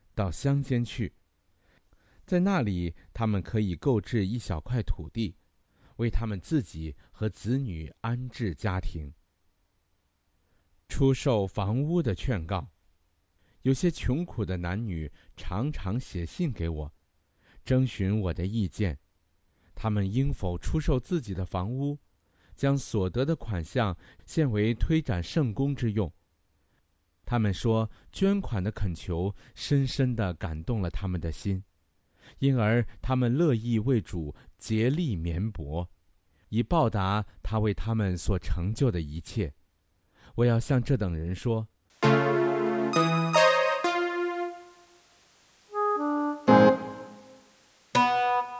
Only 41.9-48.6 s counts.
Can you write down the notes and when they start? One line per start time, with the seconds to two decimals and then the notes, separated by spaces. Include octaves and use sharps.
42.03 C#3 A3 F4
42.93 E3 D#6
43.33 C5 C#5 D#5 A#5 D#6
43.84 F4
45.71 G#4
45.98 D4
46.48 A#1 G#2 G#3 C4 C5
47.95 B3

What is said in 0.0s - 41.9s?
到乡间去。在那里，他们可以购置一小块土地，为他们自己和子女安置家庭。出售房屋的劝告，有些穷苦的男女常常写信给我，征询我的意见。他们应否出售自己的房屋，将所得的款项献为推展圣功之用？他们说，捐款的恳求深深的感动了他们的心。因而，他们乐意为主竭力绵薄，以报答他为他们所成就的一切。我要向这等人说：